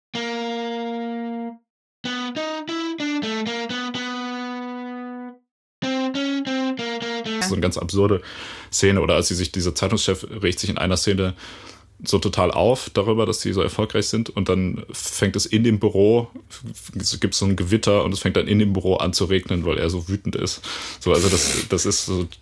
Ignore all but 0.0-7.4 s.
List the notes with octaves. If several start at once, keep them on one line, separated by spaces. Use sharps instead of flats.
A#3
B3
D#4
E4
D4
A3
A#3
B3
B3
C4
C#4
C4
A#3
A#3
A3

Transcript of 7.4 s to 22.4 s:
so eine ganz absurde Szene. Oder als sie sich, dieser Zeitungschef regt sich in einer Szene so total auf darüber, dass die so erfolgreich sind und dann fängt es in dem Büro, gibt es so ein Gewitter und es fängt dann in dem Büro an zu regnen, weil er so wütend ist. So, also das, das ist so,